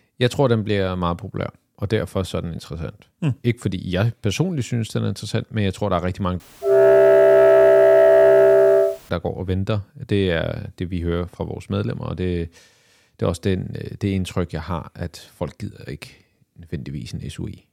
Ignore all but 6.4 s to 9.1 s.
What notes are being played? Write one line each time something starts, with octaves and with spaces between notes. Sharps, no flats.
G4 D5 E5